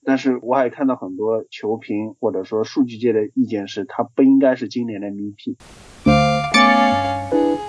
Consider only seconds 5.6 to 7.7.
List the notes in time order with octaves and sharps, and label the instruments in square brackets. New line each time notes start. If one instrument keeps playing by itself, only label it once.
[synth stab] D2 [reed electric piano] A3 C5 [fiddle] F5 D6
[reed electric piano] A3 B3 [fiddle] C#4 F5 [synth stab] D6 A6 C#7
[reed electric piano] G2
[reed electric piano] D4 E4 B4 [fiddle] G#4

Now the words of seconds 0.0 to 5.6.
但是我还看到很多球评或者说数据界的意见。是他不应该是今年的 MVP。